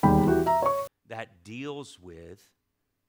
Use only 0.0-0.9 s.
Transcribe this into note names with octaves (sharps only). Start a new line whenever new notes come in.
E1 D#2 D#3 G3 G5 B5
E3 F#4 G4
E5 A#5
C#5 C#6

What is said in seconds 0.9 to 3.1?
that deals with